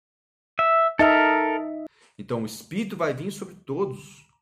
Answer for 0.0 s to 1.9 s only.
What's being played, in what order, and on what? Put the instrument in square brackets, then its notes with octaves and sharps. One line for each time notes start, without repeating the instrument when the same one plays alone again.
[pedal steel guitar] E5
[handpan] D#4 D#5 E5 [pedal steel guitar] A4 A#4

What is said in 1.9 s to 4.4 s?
Então o espírito vai vir sobre todos.